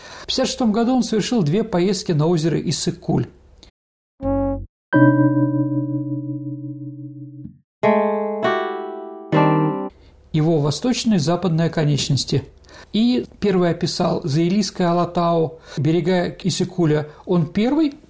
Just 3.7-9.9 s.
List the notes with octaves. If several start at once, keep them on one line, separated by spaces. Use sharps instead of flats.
F#1 C#4
C3 D4 D#4 C#5 B5 G6
G#3 A3
E4 F#4 G4
D#3 G3 C4 D4